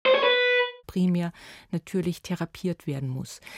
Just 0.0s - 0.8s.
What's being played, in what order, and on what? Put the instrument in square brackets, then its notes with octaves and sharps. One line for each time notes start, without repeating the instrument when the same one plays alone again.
[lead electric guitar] C5
C#5
B4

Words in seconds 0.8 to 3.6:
primär natürlich therapiert werden muss.